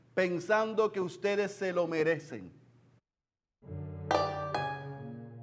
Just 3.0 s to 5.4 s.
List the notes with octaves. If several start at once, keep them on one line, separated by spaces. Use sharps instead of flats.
F#2 D3
G4 D5
C#3 G#5
A#2